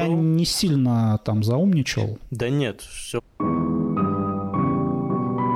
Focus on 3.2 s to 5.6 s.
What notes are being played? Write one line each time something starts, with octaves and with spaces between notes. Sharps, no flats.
E2 D#3 G#3 C#6
G2 G3 D#6
E2 C#3 G3 C#6
B2 G3 C#6
B5